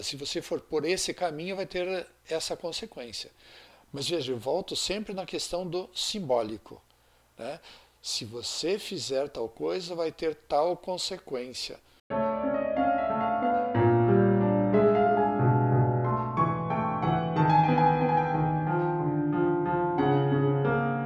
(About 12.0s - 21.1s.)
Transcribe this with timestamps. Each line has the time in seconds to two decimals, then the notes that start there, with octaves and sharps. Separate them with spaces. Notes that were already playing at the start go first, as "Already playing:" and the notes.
12.10 A3 C#5
12.32 D5
12.43 C#4
12.54 D#5
12.77 C#4 F5
12.98 E5
13.10 A3
13.21 F5
13.42 B3 F5
13.75 A#2
14.08 G3
14.41 D4
14.73 G#3 E5
14.95 F5
15.07 G#3
15.17 G#5
15.39 B2
15.72 B2
16.04 A3 C6
16.37 E3 C#6
16.70 A3 G5
17.02 E3 F#5
17.36 D#3 A5
17.50 G#5
17.63 B3 G5
17.78 G#5
18.01 B3 G5
18.09 G#5
18.17 G5
18.34 D#3 G5
18.67 F3 G5
18.99 D3
19.33 F3
19.65 F3
19.98 C#3 F#5
20.32 C#3
20.65 A#3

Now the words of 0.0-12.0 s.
se você for por esse caminho, vai ter essa consequência. Mas veja, eu volto sempre na questão do simbólico. Né? Se você fizer tal coisa, vai ter tal consequência.